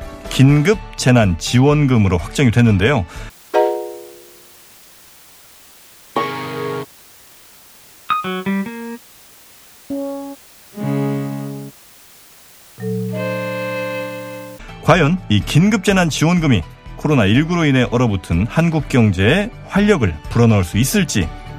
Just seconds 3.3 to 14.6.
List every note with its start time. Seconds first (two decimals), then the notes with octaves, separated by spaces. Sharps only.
3.54 F4 G#4 B4 D#5 F#5 A#5
6.16 C3 D#3 G#4 A#4 C#6
8.10 D#6
8.24 F#3
8.46 G3
8.66 A#3
9.90 C#4
10.75 C#3 G#3
12.78 A#2 F#3 A4
13.13 D4 C5 D#5